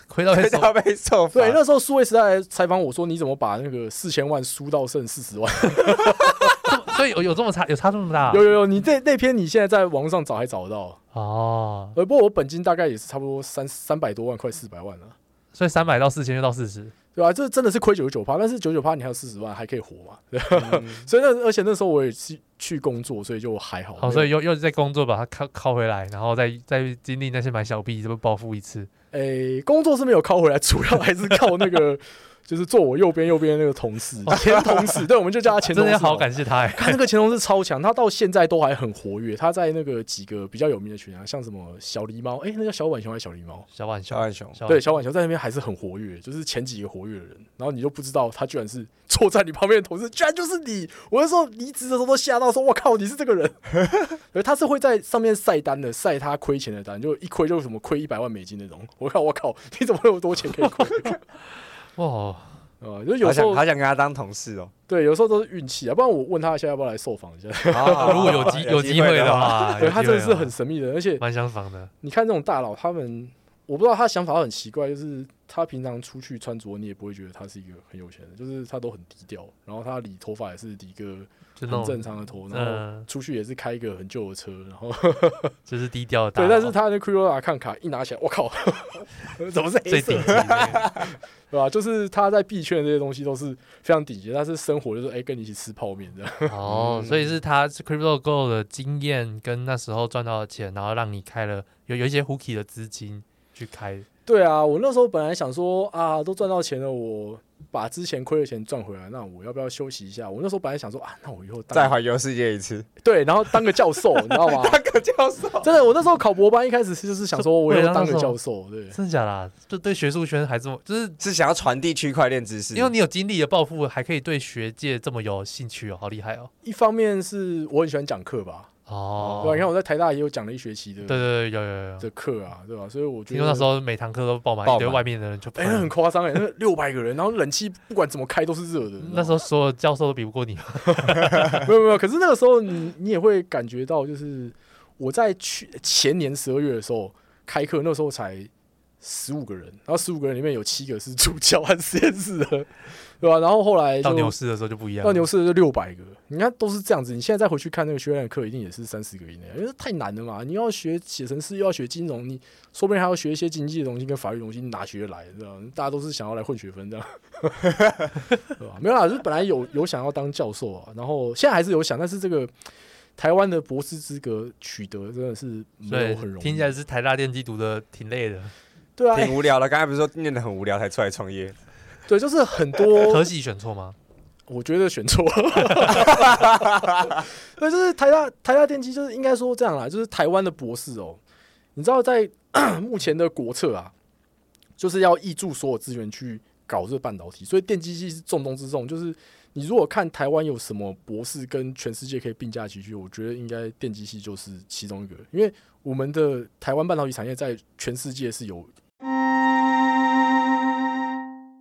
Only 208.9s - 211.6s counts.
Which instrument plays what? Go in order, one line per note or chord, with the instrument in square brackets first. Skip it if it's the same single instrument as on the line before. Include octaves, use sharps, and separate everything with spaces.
[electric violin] C4 A#5